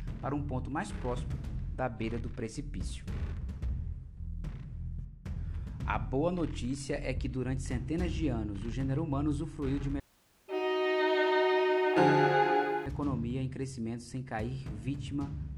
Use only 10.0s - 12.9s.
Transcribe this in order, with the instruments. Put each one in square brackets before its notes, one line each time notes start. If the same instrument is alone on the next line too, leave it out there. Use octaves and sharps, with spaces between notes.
[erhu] D#4 [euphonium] F#4
[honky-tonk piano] D3 F3 [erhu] G#4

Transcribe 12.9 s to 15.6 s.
economia em crescimento sem cair vítima